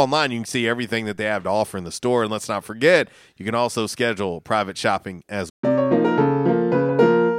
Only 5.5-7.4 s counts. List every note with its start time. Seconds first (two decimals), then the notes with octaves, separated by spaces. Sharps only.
5.63 C3 D5
5.78 C#5
5.91 F3 A#3 D#4
6.04 A#4
6.17 C#3 A4
6.45 F3 A#3
6.72 C#3 B4
6.89 B4
6.99 F3 A#3 A#4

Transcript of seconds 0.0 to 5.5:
online, you can see everything that they have to offer in the store. And let's not forget, you can also schedule private shopping as